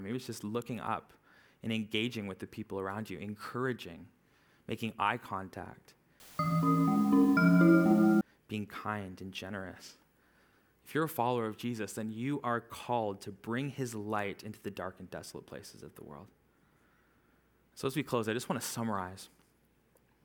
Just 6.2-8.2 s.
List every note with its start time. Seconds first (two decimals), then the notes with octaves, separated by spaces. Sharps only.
6.39 E3 D#6
6.63 C#4
6.88 G#3
7.12 C#4
7.37 F3 F6
7.61 E4
7.86 G#3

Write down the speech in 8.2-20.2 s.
being kind and generous. If you're a follower of Jesus, then you are called to bring his light into the dark and desolate places of the world. So, as we close, I just want to summarize